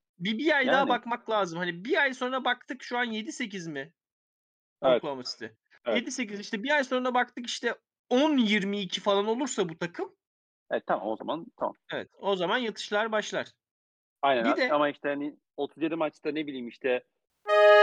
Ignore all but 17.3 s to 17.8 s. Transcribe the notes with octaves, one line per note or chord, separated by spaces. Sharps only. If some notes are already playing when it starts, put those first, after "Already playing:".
G#4 D#5